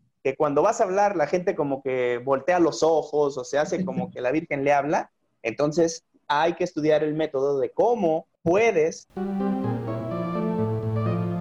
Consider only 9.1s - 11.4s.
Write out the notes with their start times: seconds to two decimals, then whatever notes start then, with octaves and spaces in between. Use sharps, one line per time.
9.16 G3 F#4
9.40 C4 G4
9.64 A#2 G#4
9.87 E4 C#5
10.11 F3 D5
10.35 A3
10.58 A2
10.83 A2
10.96 D5
11.06 F3 D#5